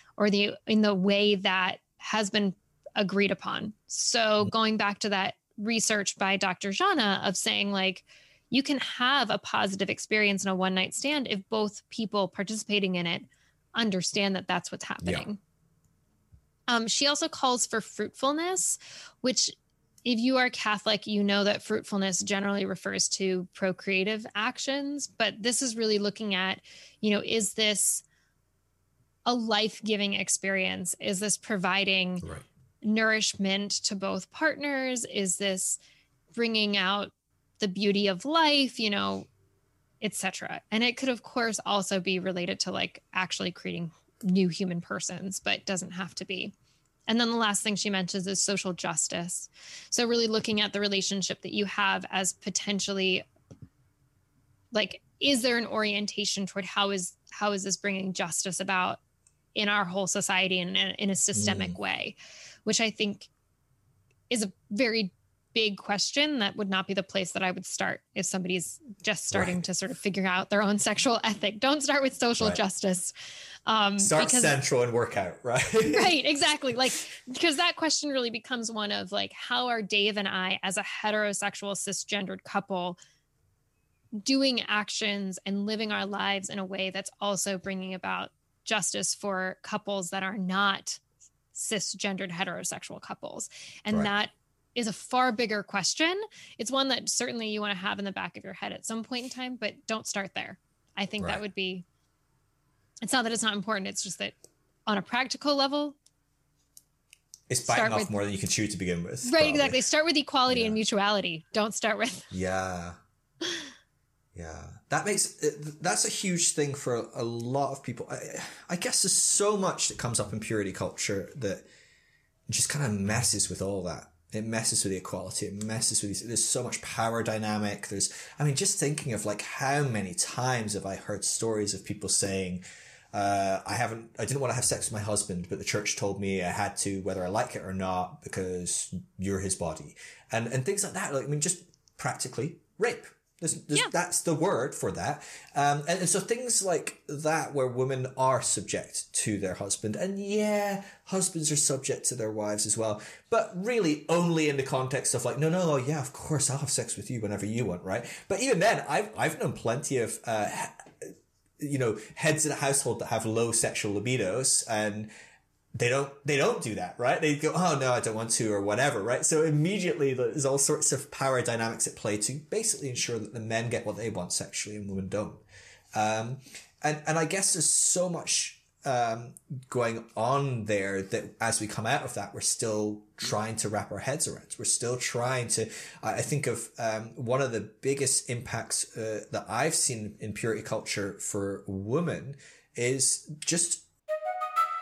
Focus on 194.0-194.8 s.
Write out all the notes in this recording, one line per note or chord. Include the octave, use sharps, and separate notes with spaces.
D#5
F#5
D#6
E6